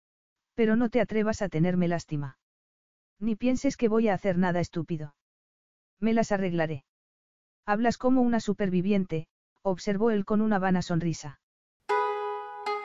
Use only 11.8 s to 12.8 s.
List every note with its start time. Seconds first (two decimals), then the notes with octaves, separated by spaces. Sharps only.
11.89 G#4 B4
12.66 G#4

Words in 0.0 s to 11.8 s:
Pero no te atrevas a tenerme lástima. Ni pienses que voy a hacer nada estúpido. Me las arreglaré. Hablas como una superviviente, observó él con una vana sonrisa.